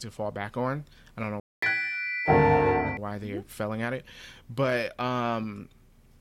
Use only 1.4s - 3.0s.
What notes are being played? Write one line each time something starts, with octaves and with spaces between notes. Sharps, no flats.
F#6 G#6 A6 B6 D7
G#1 D2 G2 A#4 A5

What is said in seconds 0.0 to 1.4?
to fall back on. I don't know